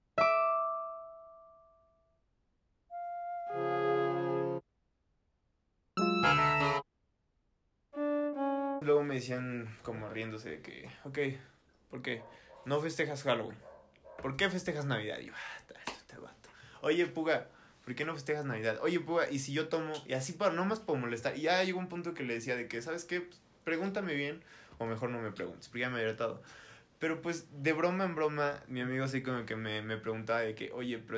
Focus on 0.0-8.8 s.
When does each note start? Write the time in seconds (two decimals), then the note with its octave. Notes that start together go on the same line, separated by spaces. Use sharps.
0.18 E5 D6
2.91 F5
3.52 C#3 F3 G#4
5.97 F#3 G#3 F4 E6
6.23 C#2 B2 D3 A#4 F5 G#5
6.37 A4 E5 A#5
6.60 C#3
7.95 D4
8.36 C#4